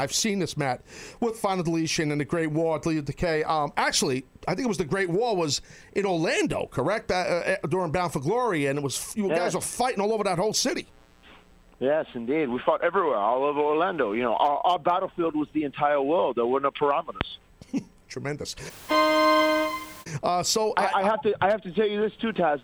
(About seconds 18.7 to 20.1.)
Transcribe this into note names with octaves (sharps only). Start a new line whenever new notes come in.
D#4 C6